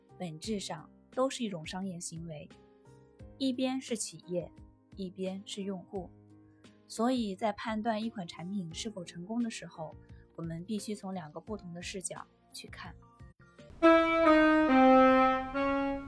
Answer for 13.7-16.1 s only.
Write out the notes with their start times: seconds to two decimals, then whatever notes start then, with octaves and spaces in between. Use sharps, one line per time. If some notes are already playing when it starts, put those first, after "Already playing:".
13.83 E4
14.25 D#4
14.68 C4
15.55 C#4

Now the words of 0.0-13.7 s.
本质上都是一种商业行为，一边是企业，一边是用户。所以在判断一款产品是否成功的时候，我们必须从两个不同的视角去看。